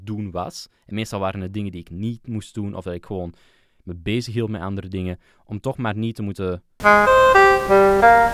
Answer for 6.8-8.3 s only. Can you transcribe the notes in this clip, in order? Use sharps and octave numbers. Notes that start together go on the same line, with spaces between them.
G#3
C5
G4
G3
A#3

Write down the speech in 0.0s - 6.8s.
doen was. En meestal waren het dingen die ik niet moest doen, of dat ik gewoon me bezig hield met andere dingen, om toch maar niet te moeten